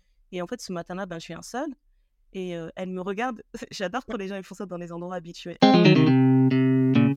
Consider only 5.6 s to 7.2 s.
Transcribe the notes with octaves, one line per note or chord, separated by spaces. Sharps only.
G#3 C4
F3 G#3
D#3 F#3
C3 D#3
C3
C3
A#2 C#3